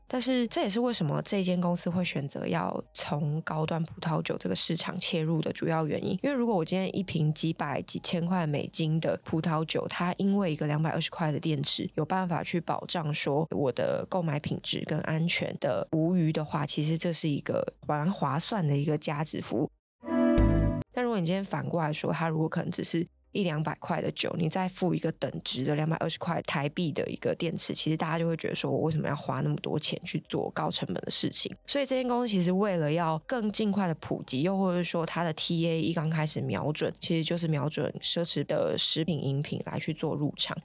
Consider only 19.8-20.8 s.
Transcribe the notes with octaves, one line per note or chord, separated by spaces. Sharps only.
B3 D4 E4
G#1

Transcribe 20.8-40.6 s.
但如果你今天反过来说，它如果可能只是一两百块的酒，你再付一个等值的两百二十块台币的一个电池，其实大家就会觉得说，我为什么要花那么多钱去做高成本的事情？所以这间公司其实为了要更尽快的普及，又或者说它的 TA 一刚开始瞄准，其实就是瞄准奢侈的食品饮品来去做入场。